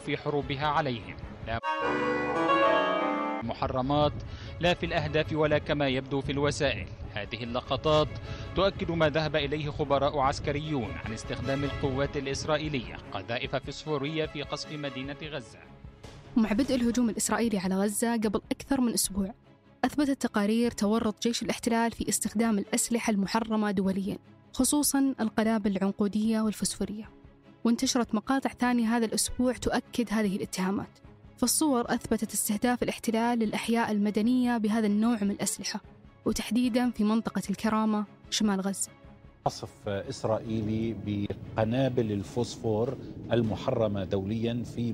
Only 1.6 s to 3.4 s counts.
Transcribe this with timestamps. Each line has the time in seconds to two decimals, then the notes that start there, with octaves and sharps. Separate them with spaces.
1.63 D#4 C#5
1.80 D2 B2 B4
2.33 D#3 E3 G3 E4
2.46 F4 C#5
2.61 F#2 D3 E3 D4 E4 D#5
2.97 G3 A3 C4 D4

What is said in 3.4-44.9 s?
محرمات لا في الأهداف ولا كما يبدو في الوسائل. هذه اللقطات تؤكد ما ذهب إليه خبراء عسكريون عن استخدام القوات الإسرائيلية قذائف فسفورية في قصف مدينة غزة. ومع بدء الهجوم الإسرائيلي على غزة قبل أكثر من أسبوع أثبتت تقارير تورط جيش الاحتلال في استخدام الأسلحة المحرمة دوليا خصوصا القنابل العنقودية والفسفورية. وانتشرت مقاطع ثانية هذا الأسبوع تؤكد هذه الاتهامات. فالصور أثبتت استهداف الاحتلال للأحياء المدنية بهذا النوع من الأسلحة وتحديدا في منطقة الكرامة شمال غزة. قصف إسرائيلي بقنابل الفوسفور المحرمة دوليا في